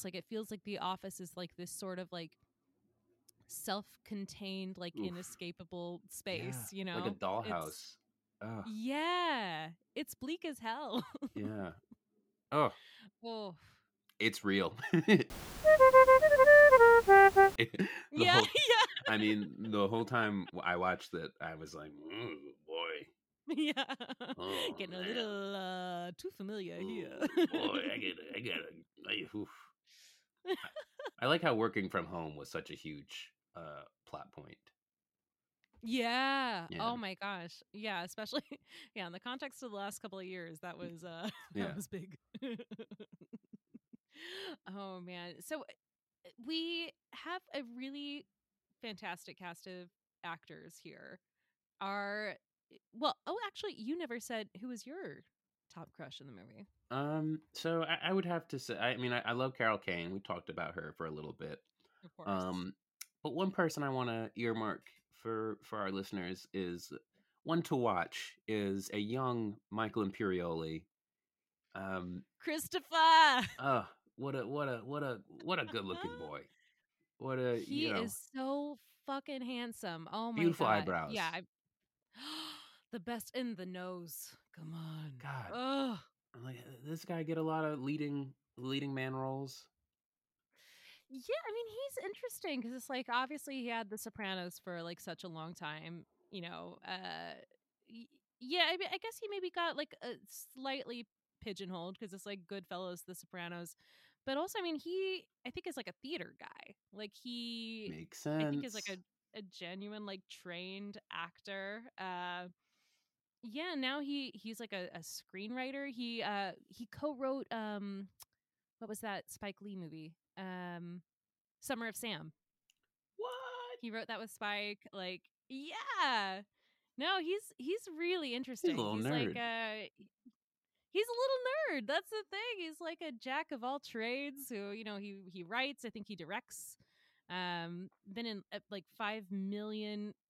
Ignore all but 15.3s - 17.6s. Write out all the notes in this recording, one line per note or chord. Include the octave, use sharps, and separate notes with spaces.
D#5
C5
C5
C5
D#5
D5
C5
D5
C5
A#4
G4
G4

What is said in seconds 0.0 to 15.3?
like it feels like the office is like this sort of like self-contained like Oof. inescapable space you know like a dollhouse. Yeah it's bleak as hell. Yeah. Oh, oh it's real.